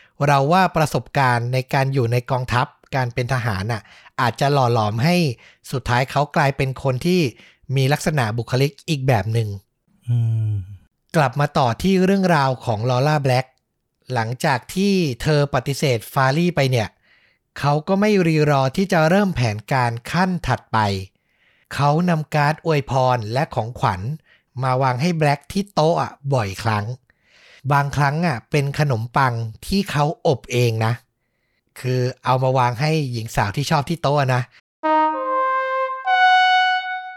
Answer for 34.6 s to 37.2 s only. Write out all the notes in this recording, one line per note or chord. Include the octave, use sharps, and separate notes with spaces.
D#4
C5
F#5